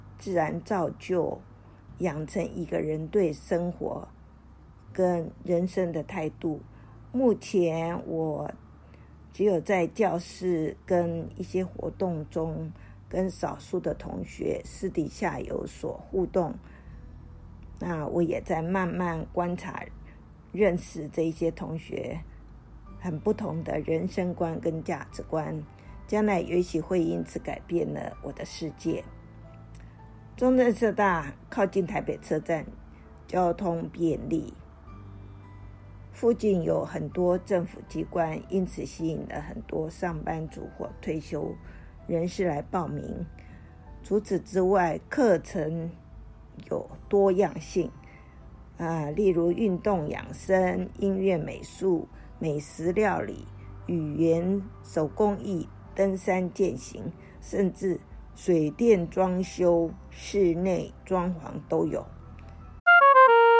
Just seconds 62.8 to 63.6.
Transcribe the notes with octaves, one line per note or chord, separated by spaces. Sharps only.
F5
C#5
C5
A#4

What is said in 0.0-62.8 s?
自然造就养成一个人对生活跟人生的态度。目前我只有在教室跟一些活动中，跟少数的同学私底下有所互动。那我也在慢慢观察、认识这一些同学。很不同的人生观跟价值观，将来也许会因此改变了我的世界。中正社大靠近台北车站，交通便利，附近有很多政府机关，因此吸引了很多上班族或退休人士来报名。除此之外，课程有多样性啊，例如运动养生、音乐美术。美食料理、语言、手工艺、登山健行，甚至水电装修、室内装潢都有。